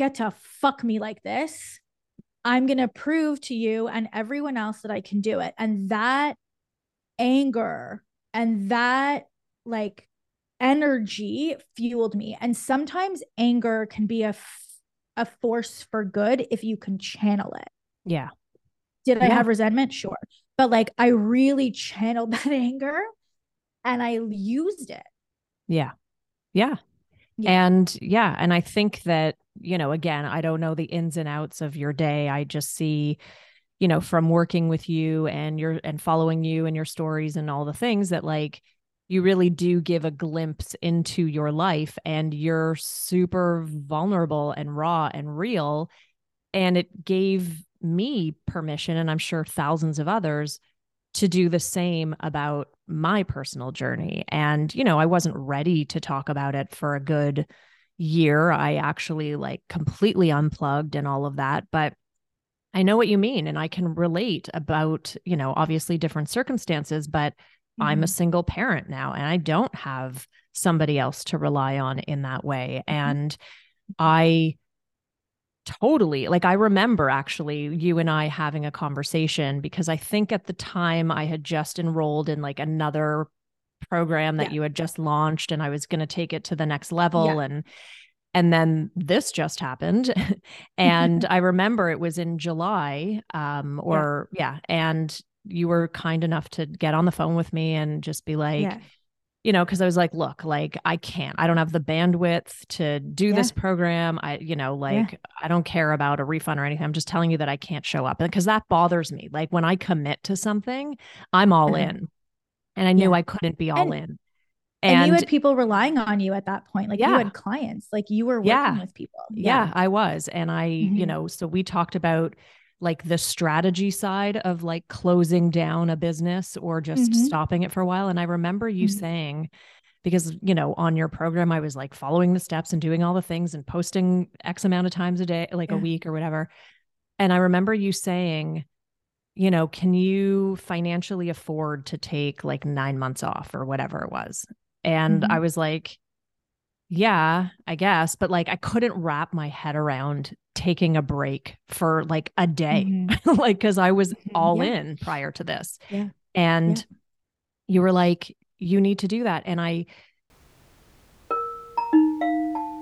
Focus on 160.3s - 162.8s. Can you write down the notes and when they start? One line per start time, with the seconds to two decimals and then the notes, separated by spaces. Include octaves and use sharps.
161.31 A#4
161.77 A#5
161.93 D#4
162.21 F5
162.55 A5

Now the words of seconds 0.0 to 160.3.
get to fuck me like this. I'm going to prove to you and everyone else that I can do it. And that anger and that like energy fueled me. And sometimes anger can be a, f- a force for good if you can channel it. Yeah. Did yeah. I have resentment? Sure. But like I really channeled that anger and I used it. Yeah. Yeah. Yeah. And yeah, and I think that, you know, again, I don't know the ins and outs of your day. I just see, you know, from working with you and your and following you and your stories and all the things that like you really do give a glimpse into your life and you're super vulnerable and raw and real and it gave me permission, and I'm sure thousands of others, to do the same about my personal journey. And, you know, I wasn't ready to talk about it for a good year. I actually like completely unplugged and all of that. But I know what you mean. And I can relate about, you know, obviously different circumstances, but mm-hmm. I'm a mm-hmm. single parent now and I don't have somebody else to rely on in that way. Mm-hmm. And I, Totally. Like I remember actually you and I having a conversation because I think at the time I had just enrolled in like another program that yeah. you had just launched and I was going to take it to the next level yeah. and and then this just happened and I remember it was in July um or yeah. yeah and you were kind enough to get on the phone with me and just be like you know, because I was like, look, like I can't, I don't have the bandwidth to do yeah. this program. I, you know, like yeah. I don't care about a refund or anything. I'm just telling you that I can't show up because that bothers me. Like when I commit to something, I'm all uh-huh. in. And I knew yeah. I couldn't be all and, in. And, and, you had people relying on you at that point. Like you had clients, like you were working with people. Yeah. I was. And I, mm-hmm. you know, so we talked about like the strategy side of like closing down a business or just mm-hmm. stopping it for a while. And I remember you mm-hmm. saying, because you know on your program i was like following the steps and doing all the things and posting x amount of times a day like yeah. a week or whatever and i remember you saying you know can you financially afford to take like 9 months off or whatever it was and mm-hmm. i was like yeah, I guess, but like I couldn't wrap my head around taking a break for like a day, mm-hmm. like cuz I was mm-hmm. all yeah. in prior to this. Yeah. And yeah. you were like you need to do that and I